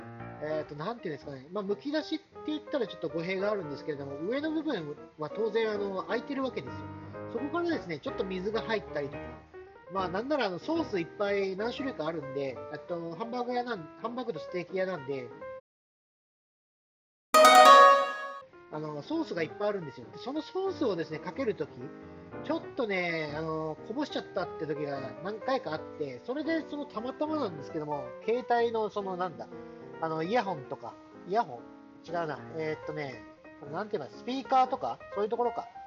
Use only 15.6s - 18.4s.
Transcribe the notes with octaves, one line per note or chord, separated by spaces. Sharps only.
D#5
F#5
D#5
C#5